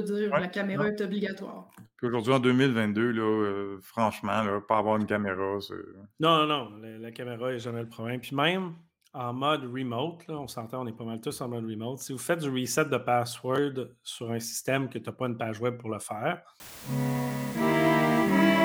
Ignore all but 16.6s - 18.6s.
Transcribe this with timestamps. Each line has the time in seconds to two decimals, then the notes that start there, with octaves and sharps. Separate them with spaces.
16.85 C#3 G#3 B3
17.56 D#3 A#3 E4 G4
18.27 D#3 G3 C#4 E4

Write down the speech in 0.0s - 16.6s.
dire la caméra est obligatoire. aujourd'hui, en 2022, là, euh, franchement, là, pas avoir une caméra, c'est... Non, non, la, la, caméra n'est jamais le problème. Puis même en mode remote, là, on s'entend, on est pas mal tous en mode remote. Si vous faites du reset de password sur un système que tu n'as pas une page web pour le faire,